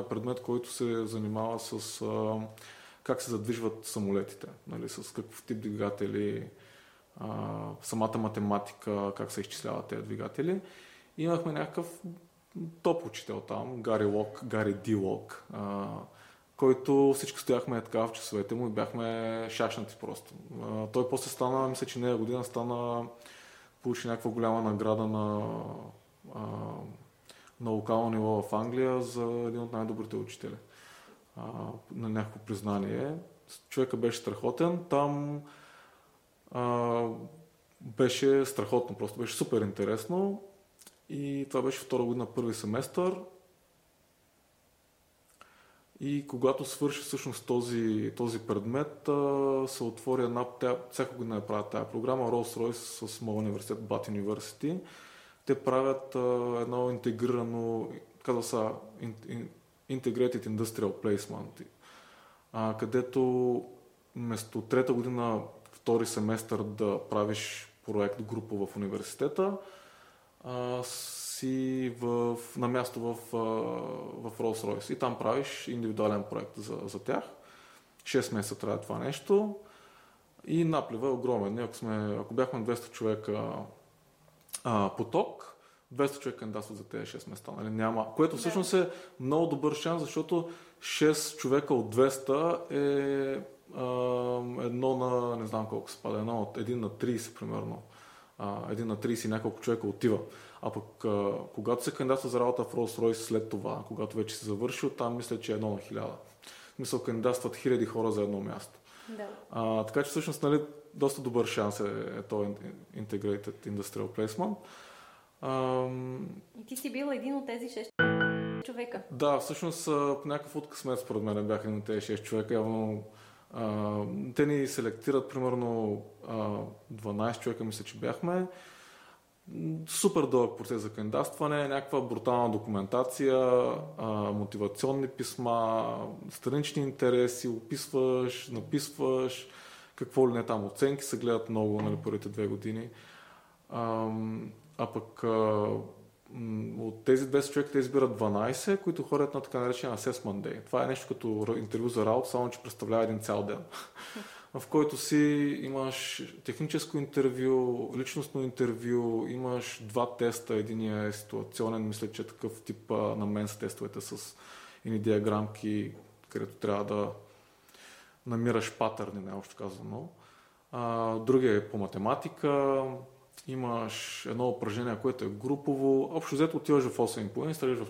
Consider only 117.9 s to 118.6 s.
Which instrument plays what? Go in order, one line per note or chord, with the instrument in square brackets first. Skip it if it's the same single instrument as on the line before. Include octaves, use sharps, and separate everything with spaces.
[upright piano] A2 E3 F#6
F#6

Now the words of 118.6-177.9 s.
човека. Да, всъщност по някакъв откъсмет според мен бяха един от тези 6 човека. Явно а, те ни селектират примерно а, 12 човека, мисля, че бяхме супер дълъг процес за кандидатстване, някаква брутална документация, а, мотивационни писма, странични интереси, описваш, написваш, какво ли не там, оценки се гледат много нали, първите две години. А, а пък а, от тези 200 човека те избират 12, които ходят на така наречен Assessment Day. Това е нещо като интервю за работа, само че представлява един цял ден в който си имаш техническо интервю, личностно интервю, имаш два теста. Единия е ситуационен, мисля, че е такъв тип на мен с тестовете с едни диаграмки, където трябва да намираш патърни, най-общо казано. Другия е по математика, имаш едно упражнение, което е групово. Общо взето отиваш в 8,5 и стреляш в